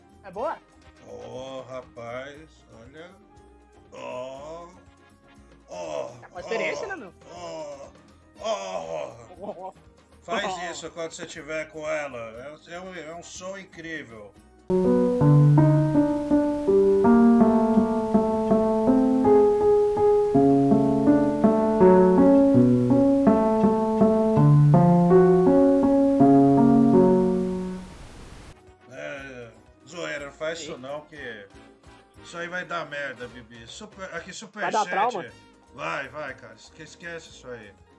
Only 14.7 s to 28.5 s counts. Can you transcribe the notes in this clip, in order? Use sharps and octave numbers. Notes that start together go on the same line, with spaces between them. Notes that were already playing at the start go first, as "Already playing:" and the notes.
Already playing: F#3
B3
D3
D#4
D4
D4
G3
A#3
A3
A3
A3
A3
C4
G#4
G#4
G#4
C#3
A3
D4
A3
F#3
C#4
B2
C#4
A3
A3
A3
D3
F3
F#4
C#4
C#4
C#3
A#3
F#3